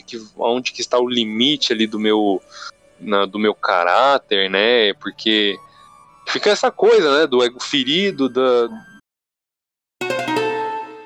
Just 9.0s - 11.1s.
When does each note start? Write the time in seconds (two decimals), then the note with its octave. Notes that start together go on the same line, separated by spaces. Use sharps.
10.01 F#4
10.10 C5
10.19 F5
10.28 D#4
10.36 A4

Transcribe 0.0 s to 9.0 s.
que, aonde que está o limite ali do meu, na, do meu caráter, né? Porque fica essa coisa, né, do ego ferido, da,